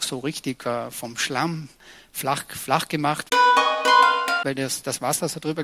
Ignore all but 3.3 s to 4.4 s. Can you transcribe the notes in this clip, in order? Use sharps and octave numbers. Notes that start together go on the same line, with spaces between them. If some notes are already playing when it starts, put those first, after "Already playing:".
B4
D#5 G#5 C#6
B4 C6
F5
F5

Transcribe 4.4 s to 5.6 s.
weil das, das Wasser so drüber